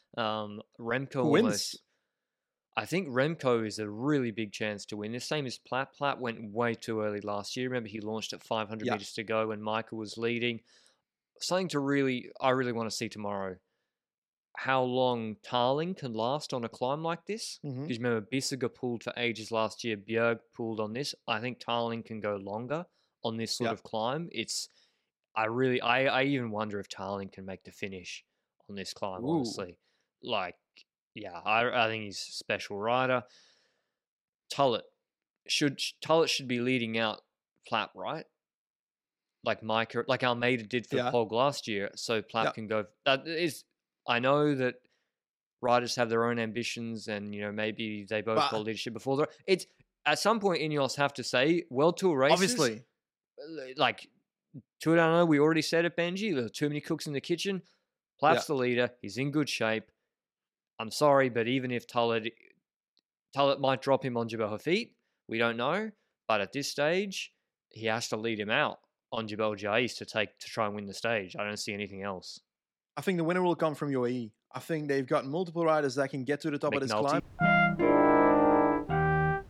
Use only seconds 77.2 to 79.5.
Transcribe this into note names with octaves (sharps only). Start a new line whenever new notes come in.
E3 G3 D#5 F5
G#2 D#3 D4 E4 F4 A#4
E4
D#2 G4 F5 F#5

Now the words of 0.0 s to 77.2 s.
Um, Remco Who almost. wins? I think Remco is a really big chance to win. The same as Plapp. Plapp went way too early last year. Remember, he launched at 500 Yeah. meters to go when Michael was leading. Something to really, I really want to see tomorrow. how long Tarling can last on a climb like this. Mhm. Because remember, Bissegger pulled for ages last year. Bjerg pulled on this. I think Tarling can go longer on this sort Yeah. of climb. It's, I really, I, I even wonder if Tarling can make the finish on this climb. Ooh. Honestly, like, yeah, I, I think he's a special rider. Tulett should Tulett should be leading out Plapp, right? Like Majka, like Almeida did for Yeah. Pog last year, so Yeah. can go. That is, I know that riders have their own ambitions, and you know maybe they both But- got leadership before. The, it's at some point Ineos have to say World Tour races. Obviously, uh, like Tour Down we already said it, Benji. There are too many cooks in the kitchen. Plapp's the leader. He's in good shape. I'm sorry, but even if Tulett, Tulett might drop him on Jabal Hafeet, we don't know. But at this stage, he has to lead him out on Jabal Jais to take to try and win the stage. I don't see anything else. I think the winner will come from UAE. I think they've got multiple riders that can get to the top of this climb.